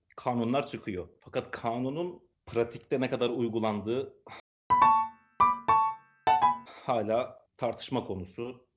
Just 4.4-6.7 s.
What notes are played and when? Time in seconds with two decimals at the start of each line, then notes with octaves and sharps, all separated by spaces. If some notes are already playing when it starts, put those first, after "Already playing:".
4.70 B5
4.82 A5 C#6
5.40 B5 D6
5.68 A5 C#6
6.27 F#5 A5
6.42 G#5 B5